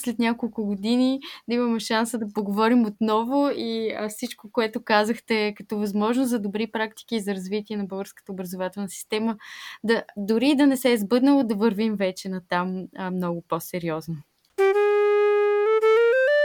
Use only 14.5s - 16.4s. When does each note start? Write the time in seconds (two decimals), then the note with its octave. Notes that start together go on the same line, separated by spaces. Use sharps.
14.58 G4
14.74 G#4
15.66 A4
15.81 A4
15.97 A#4
16.12 C5
16.27 D5